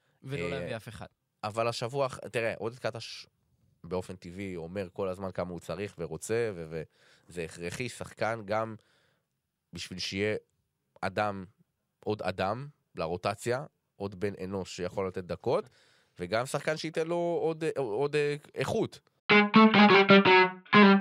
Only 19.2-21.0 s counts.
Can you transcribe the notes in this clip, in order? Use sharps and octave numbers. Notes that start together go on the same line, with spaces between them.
G#3
A3
G3
G#3
F#3
G3
G3
F#3
G#3
G3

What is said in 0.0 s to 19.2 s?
ולא אה, להביא אף אחד. אבל השבוע, תראה, עודד קטש באופן טבעי אומר כל הזמן כמה הוא צריך ורוצה, וזה הכרחי, שחקן גם בשביל שיהיה אדם, עוד אדם לרוטציה, עוד בן אנוש שיכול לתת דקות, וגם שחקן שייתן לו עוד, עוד אה, איכות.